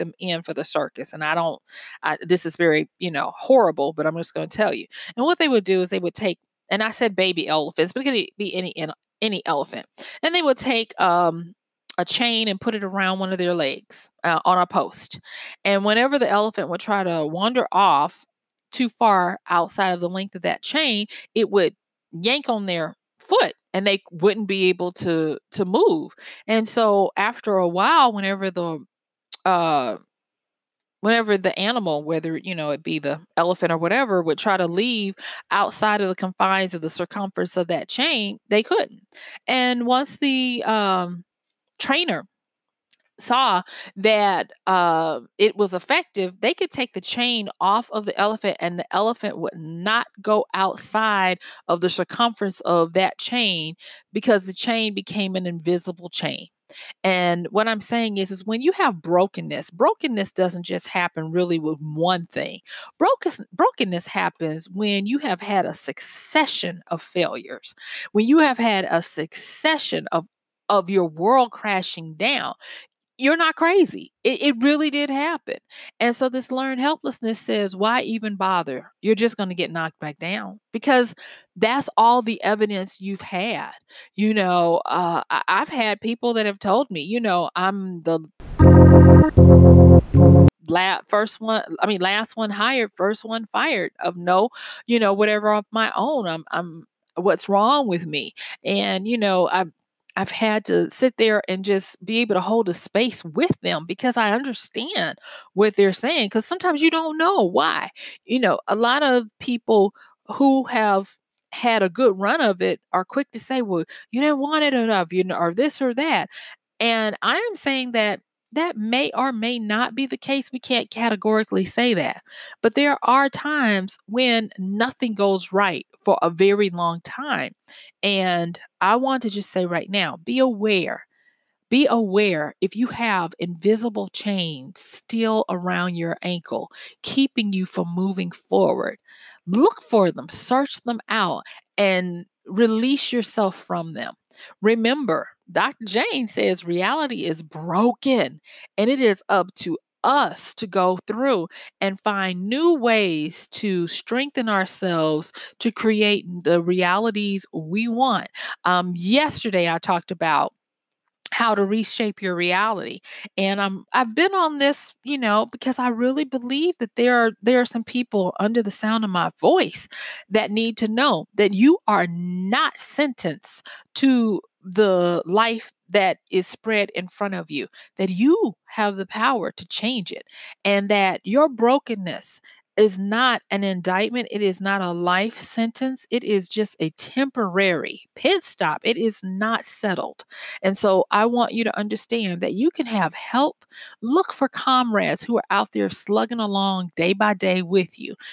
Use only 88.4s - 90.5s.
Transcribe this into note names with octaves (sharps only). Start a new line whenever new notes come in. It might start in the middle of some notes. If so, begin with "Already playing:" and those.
F2 C3 F3 D#4
F2 C3 F3
F#2 C#3 F3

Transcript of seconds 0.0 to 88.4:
them in for the circus. And I don't, I, this is very, you know, horrible, but I'm just going to tell you. And what they would do is they would take, and I said baby elephants, but it could be any any elephant, and they would take um, a chain and put it around one of their legs uh, on a post. And whenever the elephant would try to wander off too far outside of the length of that chain, it would yank on their foot and they wouldn't be able to to move. And so after a while whenever the uh whenever the animal whether you know it be the elephant or whatever would try to leave outside of the confines of the circumference of that chain they couldn't and once the um trainer saw that uh, it was effective, they could take the chain off of the elephant and the elephant would not go outside of the circumference of that chain because the chain became an invisible chain. And what I'm saying is, is when you have brokenness, brokenness doesn't just happen really with one thing. Broken, brokenness happens when you have had a succession of failures, when you have had a succession of of your world crashing down you're not crazy. It, it really did happen. And so this learned helplessness says, why even bother? You're just going to get knocked back down because that's all the evidence you've had. You know, uh, I've had people that have told me, you know, I'm the